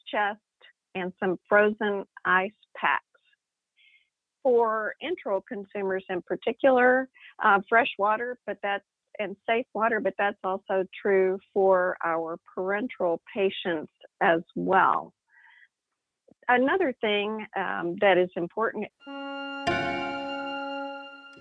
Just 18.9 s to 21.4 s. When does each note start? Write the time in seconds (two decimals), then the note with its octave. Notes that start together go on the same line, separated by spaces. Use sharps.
19.06 C#4 F6
19.67 F4 F#5 G5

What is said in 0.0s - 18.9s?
chest and some frozen ice packs. For enteral consumers in particular, uh, fresh water, but that's and safe water, but that's also true for our parenteral patients as well. Another thing um, that is important